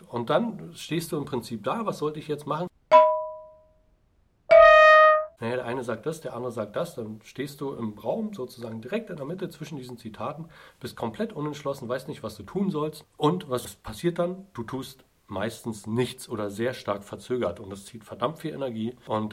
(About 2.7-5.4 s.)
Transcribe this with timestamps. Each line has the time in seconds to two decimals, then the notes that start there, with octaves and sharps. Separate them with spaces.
2.92 D#5 B5
4.51 D#5 E5